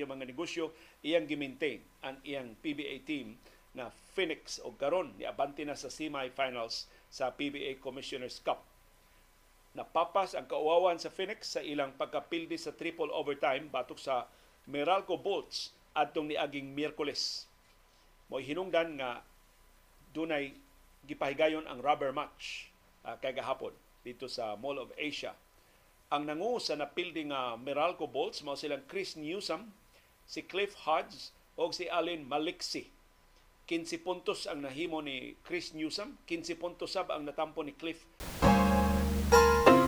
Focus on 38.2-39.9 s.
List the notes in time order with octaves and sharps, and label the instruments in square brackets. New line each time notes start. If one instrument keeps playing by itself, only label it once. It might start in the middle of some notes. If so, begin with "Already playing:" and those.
[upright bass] D2 G3 [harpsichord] A#2 [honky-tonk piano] C5 C#5 G#5
[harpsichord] A#4 A5 C6 [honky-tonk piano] G#5 B5 F6
[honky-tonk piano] C#3 E4 [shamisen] C4 F4 C5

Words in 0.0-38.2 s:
yung mga negosyo, iyang gimaintain ang iyang PBA team na Phoenix o karon ni abante na sa semi-finals sa PBA Commissioner's Cup. Napapas ang kauwawan sa Phoenix sa ilang pagkapildi sa triple overtime batok sa Meralco Bolts adtong niaging Miyerkules. Mo hinungdan nga dunay gipahigayon ang rubber match uh, kay gahapon dito sa Mall of Asia. Ang nangu sa napildi nga Meralco Bolts mao silang Chris Newsom, si Cliff Hodge o si Alin Maliksi 15 puntos ang nahimo ni Chris Newsom, 15 puntos sab ang natampo ni Cliff